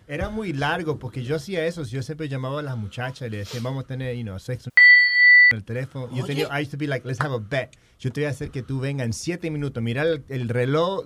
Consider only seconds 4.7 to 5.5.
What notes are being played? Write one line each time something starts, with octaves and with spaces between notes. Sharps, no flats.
B6